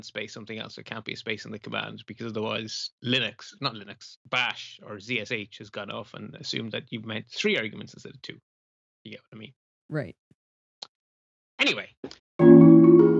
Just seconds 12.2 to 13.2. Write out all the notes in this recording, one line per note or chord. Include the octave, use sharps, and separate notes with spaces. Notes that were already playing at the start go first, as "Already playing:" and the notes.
E3 A#3 C#4 F4
E4
F4
G#4